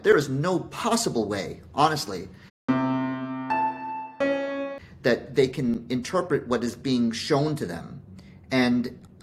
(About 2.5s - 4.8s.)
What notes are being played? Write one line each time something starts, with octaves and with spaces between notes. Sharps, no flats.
C3
A5
C#4